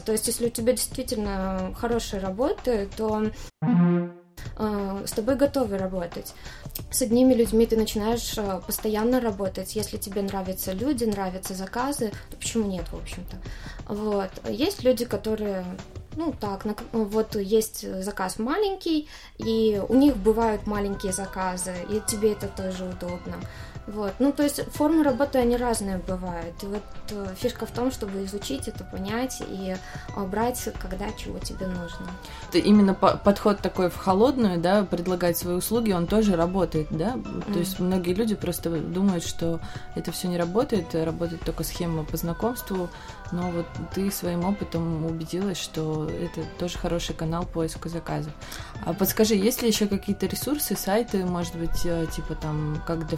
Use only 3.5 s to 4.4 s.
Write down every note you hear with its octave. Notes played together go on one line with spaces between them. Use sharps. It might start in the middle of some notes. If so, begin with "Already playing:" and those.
D#3
B3
F3